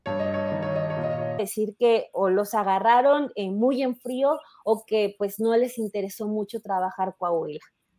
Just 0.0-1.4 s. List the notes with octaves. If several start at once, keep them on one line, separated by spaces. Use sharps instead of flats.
G2 C#5
D#5
C#5
D#3 D#5
C#5
D#5
C#5
A#2
D#5
C#5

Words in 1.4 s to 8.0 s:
decir que o los agarraron eh, muy en frío o que pues no les interesó mucho trabajar Coahuila.